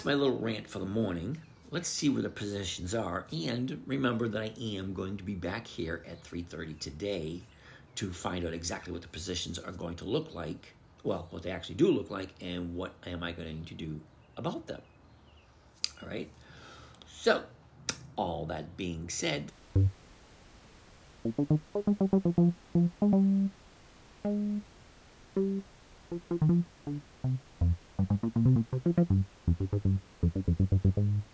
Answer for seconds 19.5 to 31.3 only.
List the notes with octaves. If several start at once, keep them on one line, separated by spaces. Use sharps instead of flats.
G2
A#2
D3
D#3
G#3
G#3
G3
G3
F3
F3
F3
G#3
G3
G#3
G3
F3
F3
D#3
F3
D3
C3
F2
G2
G#2
A#2
A#2
C3
A#2
C3
F3
F3
G2
F2
G2
G#2
G2
F2
G2
F2
G2
G2
G2
G#2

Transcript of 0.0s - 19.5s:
my little rant for the morning. Let's see where the positions are. And remember that I am going to be back here at 3.30 today to find out exactly what the positions are going to look like well, what they actually do look like, and what am I going to do about them. All right. So, all that being said,